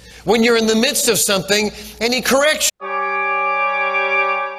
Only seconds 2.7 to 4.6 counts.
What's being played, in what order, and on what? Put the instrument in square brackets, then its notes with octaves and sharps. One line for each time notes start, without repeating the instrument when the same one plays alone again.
[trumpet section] G3 G4 C#5 G#5 D6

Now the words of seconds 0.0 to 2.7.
when you're in the midst of something and He corrects